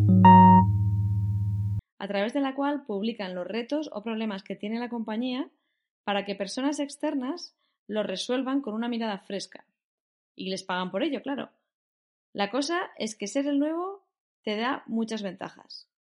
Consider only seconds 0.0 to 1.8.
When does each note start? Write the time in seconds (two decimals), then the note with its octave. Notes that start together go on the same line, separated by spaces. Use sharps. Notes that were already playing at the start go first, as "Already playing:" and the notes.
Already playing: G#2
0.09 F#3
0.25 F#3 A#5
0.41 G#2
0.59 F2